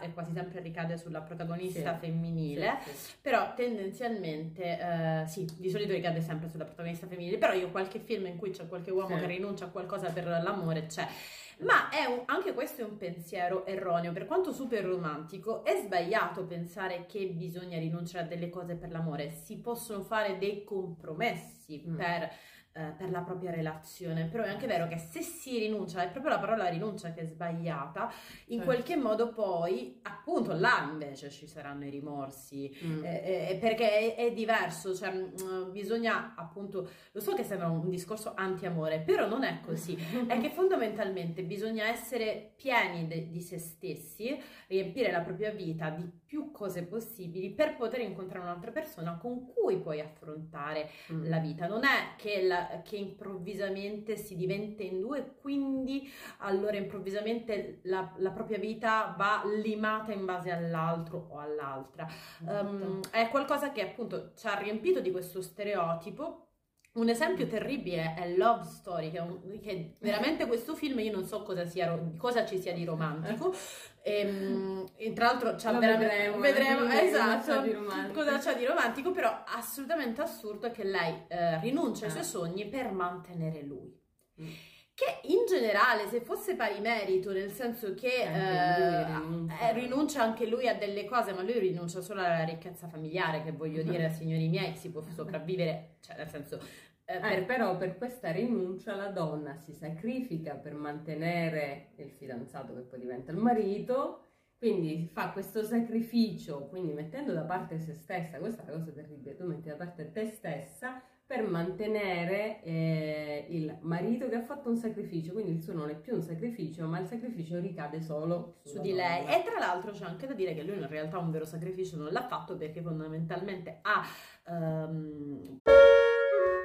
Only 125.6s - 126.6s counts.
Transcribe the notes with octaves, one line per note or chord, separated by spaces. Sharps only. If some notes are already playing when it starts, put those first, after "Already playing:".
A#4 C#5
G#4
F#4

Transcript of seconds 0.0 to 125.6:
è quasi sempre ricade sulla protagonista Sì, femminile, Sì, sì. però tendenzialmente eh, sì, di solito ricade sempre sulla protagonista femminile, però io qualche film in cui c'è qualche uomo che rinuncia a qualcosa per l'amore c'è. Ma è un- anche questo è un pensiero erroneo, per quanto super romantico, è sbagliato pensare che bisogna rinunciare a delle cose per l'amore, si possono fare dei compromessi Mm. per, eh, per la propria relazione, però è anche vero che se si rinuncia, è proprio la parola rinuncia che è sbagliata, in Certo. qualche modo poi, appunto, là invece ci saranno i rimorsi, Mm. eh, eh, perché è, è diverso, cioè mm, bisogna appunto, lo so che sembra un discorso anti-amore, però non è così, è che fondamentalmente bisogna essere pieni de- di se stessi, riempire la propria vita di più cose possibili per poter incontrare un'altra persona con cui puoi affrontare Mm. la vita. Non è che, la- che improvvisamente si diventa in due e quindi allora improvvisamente la, la propria vita va limata in base all'altro o all'altra. Um, è qualcosa che appunto ci ha riempito di questo stereotipo. Un esempio terribile è Love Story, che, un- che veramente questo film io non so cosa, sia, cosa ci sia di romantico. Ehm, E, tra l'altro c'ha Lo veramente- vedremo, vedremo, alla fine, esatto, cosa c'ha di romantico. cosa c'ha di romantico, però assolutamente assurdo è che lei eh, rinuncia ai Ah. suoi sogni per mantenere lui. Mm. Che in generale, se fosse pari merito, nel senso che eh, rinuncia. eh, rinuncia anche lui a delle cose, ma lui rinuncia solo alla ricchezza familiare, che voglio dire, signori miei, si può sopravvivere, cioè nel senso... eh, Eh, per- però per questa rinuncia la donna si sacrifica per mantenere il fidanzato che poi diventa il marito, quindi fa questo sacrificio, quindi mettendo da parte se stessa, questa è la cosa terribile, tu metti da parte te stessa per mantenere eh, il marito che ha fatto un sacrificio, quindi il suo non è più un sacrificio, ma il sacrificio ricade solo su di lei. E tra l'altro c'è anche da dire che lui in realtà un vero sacrificio non l'ha fatto perché fondamentalmente ha, ehm,